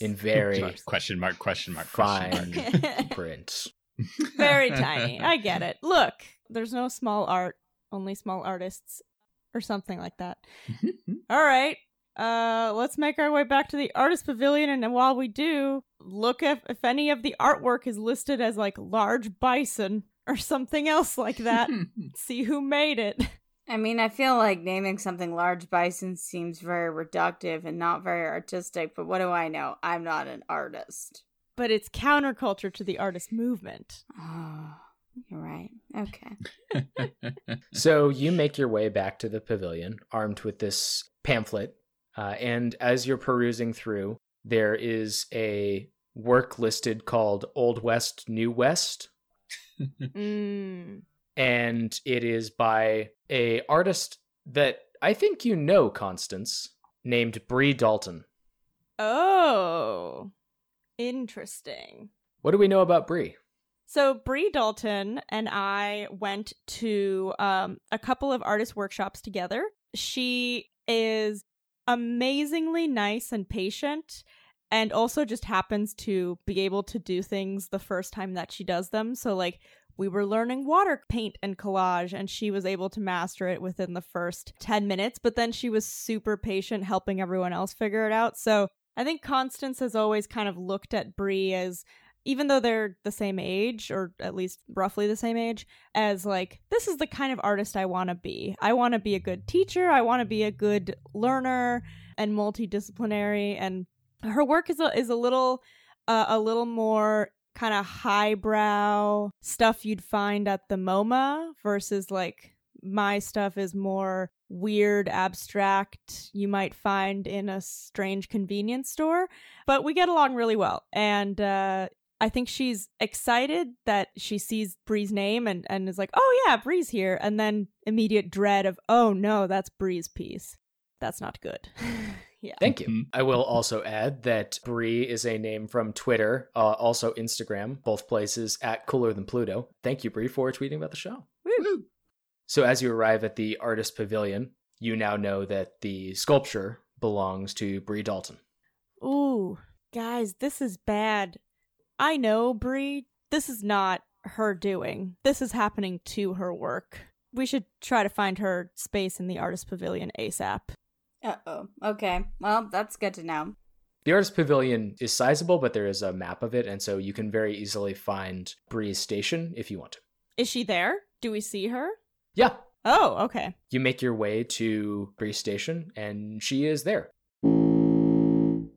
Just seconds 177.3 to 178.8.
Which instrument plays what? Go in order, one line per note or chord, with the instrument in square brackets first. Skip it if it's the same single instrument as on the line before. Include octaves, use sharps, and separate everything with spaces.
[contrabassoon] A1